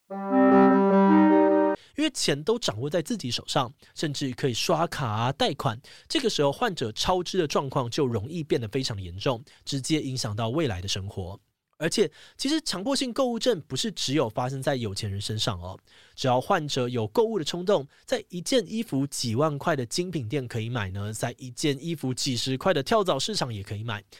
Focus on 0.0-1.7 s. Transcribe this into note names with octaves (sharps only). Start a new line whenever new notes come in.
G3
C4
G3
G3
G3
D#4
G3
D#4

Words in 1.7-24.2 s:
因为钱都掌握在自己手上，甚至可以刷卡啊、贷款。这个时候，患者超支的状况就容易变得非常严重，直接影响到未来的生活。而且，其实强迫性购物症不是只有发生在有钱人身上哦。只要患者有购物的冲动，在一件衣服几万块的精品店可以买呢，在一件衣服几十块的跳蚤市场也可以买。